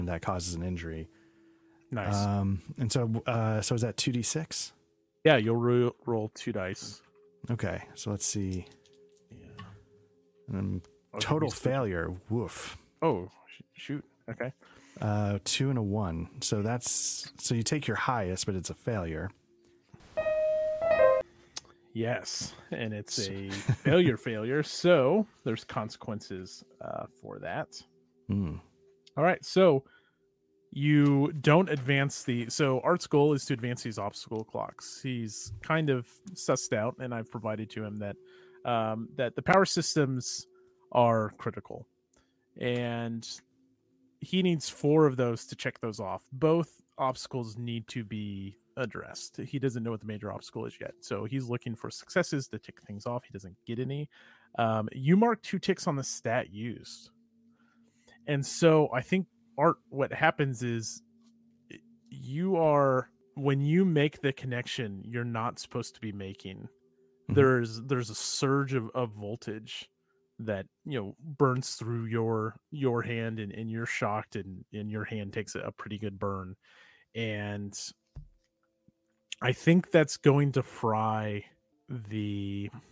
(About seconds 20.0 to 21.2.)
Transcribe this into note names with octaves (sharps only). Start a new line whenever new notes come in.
D#5
E5
D#5
C5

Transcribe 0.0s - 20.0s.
and that causes an injury. Nice. Um, and so, uh, so is that 2d6? yeah, you'll ro- roll two dice. Okay. So let's see. Yeah. Um, Oh, total failure. Woof. Oh, sh- shoot. Okay. Uh, two and a one. So that's so you take your highest, but it's a failure.